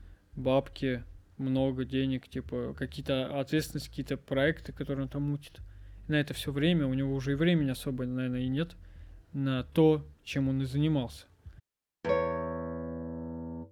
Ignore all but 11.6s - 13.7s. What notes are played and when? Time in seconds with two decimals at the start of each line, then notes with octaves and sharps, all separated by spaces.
12.04 E2 C#5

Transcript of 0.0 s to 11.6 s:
бабки, много денег, типа, какие-то ответственности, какие-то проекты, которые он там мутит. И на это все время, у него уже и времени особо, наверное, и нет на то, чем он и занимался.